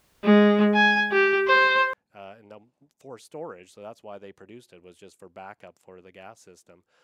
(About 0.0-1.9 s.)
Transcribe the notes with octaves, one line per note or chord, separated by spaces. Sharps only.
G#3
G#5
G4
C5